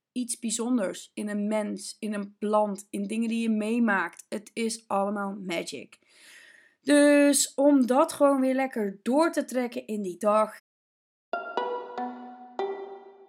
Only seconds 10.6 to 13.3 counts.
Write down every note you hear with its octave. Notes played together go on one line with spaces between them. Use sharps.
F5
B4
B3
G4